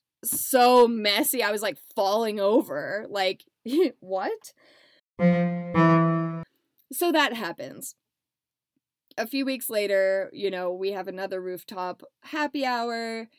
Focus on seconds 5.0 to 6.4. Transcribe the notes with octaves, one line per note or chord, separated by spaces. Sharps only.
F3
E3